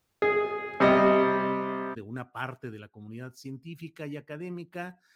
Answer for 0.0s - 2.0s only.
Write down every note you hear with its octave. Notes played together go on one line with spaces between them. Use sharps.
G#4
C3 G3 D#5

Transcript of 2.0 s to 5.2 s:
de una parte de la comunidad científica y académica,